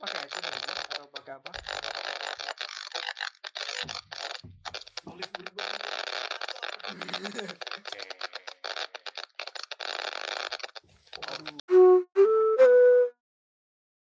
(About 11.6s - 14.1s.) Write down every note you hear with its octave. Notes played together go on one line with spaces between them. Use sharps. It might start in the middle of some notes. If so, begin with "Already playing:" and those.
F#4
G4
A4
C5
B4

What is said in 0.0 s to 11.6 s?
pakai headset aja atau pakai apa Olive berubah Aduh,